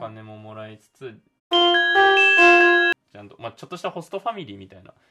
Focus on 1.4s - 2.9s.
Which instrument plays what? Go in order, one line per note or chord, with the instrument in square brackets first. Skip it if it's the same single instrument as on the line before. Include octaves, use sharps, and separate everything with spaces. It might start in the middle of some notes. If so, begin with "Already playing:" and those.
[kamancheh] F4 [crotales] G7
[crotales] G#6
[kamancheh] G4 [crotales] G#6
[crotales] E7
[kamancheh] F4 [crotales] E7
[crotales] G#6